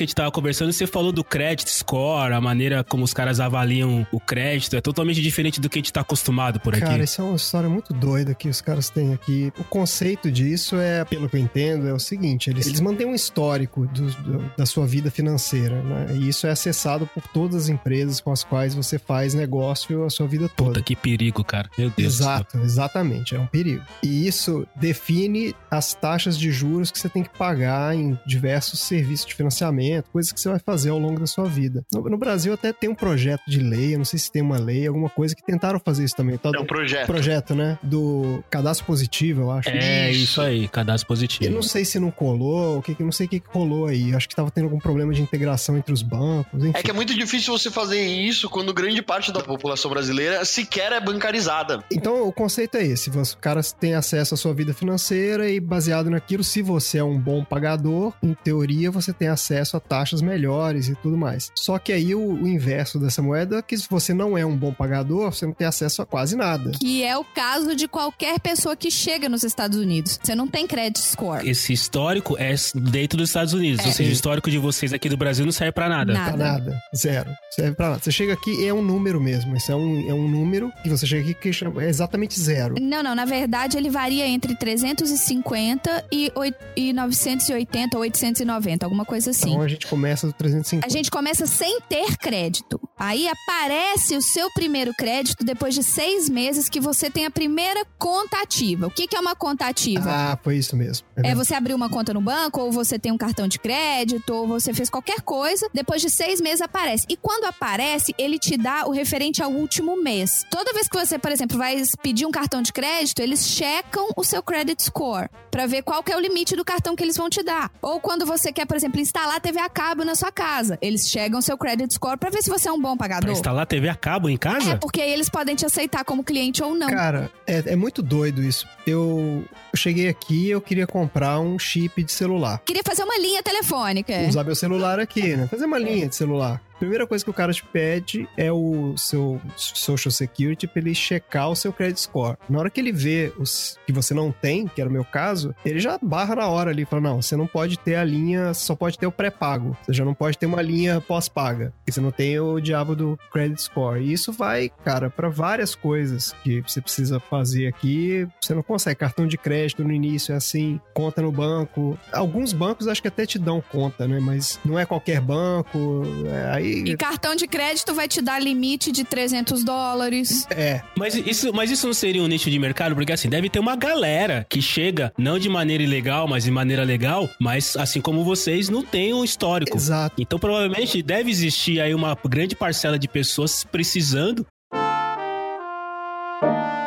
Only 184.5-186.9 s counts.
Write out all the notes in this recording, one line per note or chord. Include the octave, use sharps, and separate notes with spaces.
D3 A3 C4 F4 A4
D#4 G4
F4
D#3 A#3 D4 D#4 A#4 D5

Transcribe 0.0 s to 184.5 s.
a gente tava conversando, você falou do credit score, a maneira como os caras avaliam o crédito, é totalmente diferente do que a gente tá acostumado por aqui. Cara, isso é uma história muito doida que os caras têm aqui. O conceito disso é, pelo que eu entendo, é o seguinte: eles, eles mantêm um histórico do- do- da sua vida financeira, né? E isso é acessado por todas as empresas com as quais você faz negócio a sua vida toda. Puta, que perigo, cara. Meu Deus. Exato, exatamente, é um perigo. E isso define as taxas de juros que você tem que pagar em diversos serviços de financiamento, coisas que você vai fazer ao longo da sua vida. No, no Brasil até tem um projeto de lei, eu não sei se tem uma lei, alguma coisa que tentaram fazer isso também. Tal É um projeto. projeto, né? Do cadastro positivo, eu acho. É Isso. isso aí, cadastro Eu positivo. não sei se não colou, o que, que- não sei o que, que rolou aí. Eu acho que tava tendo algum problema de integração entre os bancos, enfim. É que é muito difícil você fazer isso quando grande parte da população brasileira sequer é bancarizada. Então, o conceito é esse: os caras têm acesso à sua vida financeira e, baseado naquilo, se você é um bom pagador, em teoria você tem acesso a taxas melhores e tudo mais. Só que aí o, o inverso dessa moeda é que se você não é um bom pagador, você não tem acesso a quase nada. Que é o caso de qualquer pessoa que chega nos Estados Unidos. Você não tem credit score. Esse histórico é dentro dos Estados Unidos. É. Ou seja, o histórico de vocês aqui do Brasil não serve pra nada. Nada. Pra nada. Zero. Serve pra nada. Você chega aqui e é um número mesmo. Isso é um, é um número que você chega aqui que é exatamente zero. Não, não, na verdade ele varia entre 350 e, oit- e 980 ou 890, alguma coisa assim. Então a gente começa do 350. A gente começa sem ter crédito. Aí aparece o seu primeiro crédito depois de seis meses que você tem a primeira conta ativa. O que, que é uma conta ativa? Ah, foi isso mesmo. É você abrir uma conta no banco, ou você tem um cartão de crédito, ou você fez qualquer coisa. Depois de seis meses aparece. E quando aparece, ele te dá o referente ao último mês. Toda vez que você, por exemplo, vai pedir um cartão de crédito, eles checam o seu credit score para ver qual que é o limite do cartão que eles vão te dar. Ou quando você quer, por exemplo, instalar TV a cabo na sua casa, eles chegam o seu credit score para ver se você é um bom Pra pagador. instalar TV a cabo em casa? É, porque aí eles podem te aceitar como cliente ou não. Cara, é, é muito doido isso. Eu, eu cheguei aqui eu queria comprar um chip de celular. Queria fazer uma linha telefônica. Usar meu celular aqui, né? Fazer uma linha de celular. Primeira coisa que o cara te pede é o seu Social Security pra ele checar o seu credit score. Na hora que ele vê os que você não tem, que era o meu caso, ele já barra na hora ali, fala: não, você não pode ter a linha, só pode ter o pré-pago. Você já não pode ter uma linha pós-paga, porque você não tem o diabo do credit score. E isso vai, cara, para várias coisas que você precisa fazer aqui. Você não consegue. Cartão de crédito no início é assim, conta no banco. Alguns bancos acho que até te dão conta, né? Mas não é qualquer banco. É, aí. E cartão de crédito vai te dar limite de 300 dólares. É, Mas isso, mas isso não seria um nicho de mercado? Porque assim, deve ter uma galera que chega, não de maneira ilegal, mas de maneira legal, mas assim como vocês, não tem um histórico. exato. Então, provavelmente deve existir aí uma grande parcela de pessoas precisando.